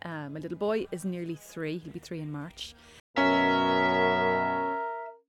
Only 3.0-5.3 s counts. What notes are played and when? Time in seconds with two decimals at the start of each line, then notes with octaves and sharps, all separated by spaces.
3.18 F#2 B2 C#4 A#4 E5